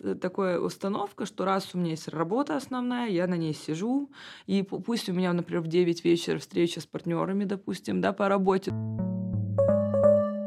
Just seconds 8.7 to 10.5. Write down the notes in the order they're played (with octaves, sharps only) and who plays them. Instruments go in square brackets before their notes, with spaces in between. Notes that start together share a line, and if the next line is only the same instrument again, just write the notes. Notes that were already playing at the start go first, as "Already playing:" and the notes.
Already playing: [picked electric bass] A2
F#3
G#2
[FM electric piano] C#5
[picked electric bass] G#3 [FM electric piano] D5
[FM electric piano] C#5
[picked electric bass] G#3 [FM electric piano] D5